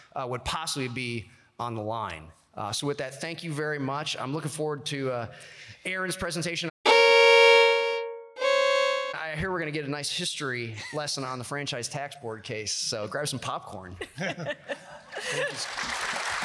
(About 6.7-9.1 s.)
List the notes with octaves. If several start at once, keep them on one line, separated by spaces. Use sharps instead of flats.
A#4 C#5
C5 C#5